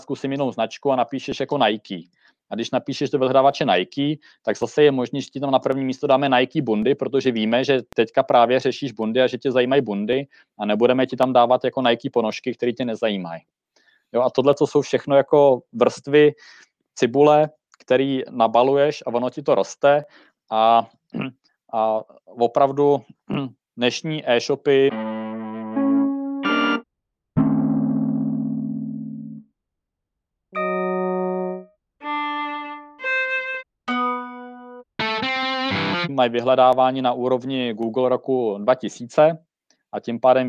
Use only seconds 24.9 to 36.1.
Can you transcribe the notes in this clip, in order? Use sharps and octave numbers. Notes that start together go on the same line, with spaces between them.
A2
C#4
G3 A#3 D4 F6
D#3 A3 C4 C#4
F#3 D#5 D#6 D7
D4
C5
B3 B4
A3 A4
C4
G2 E3
F3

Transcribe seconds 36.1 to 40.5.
mají vyhledávání na úrovni Google roku 2000, a tím pádem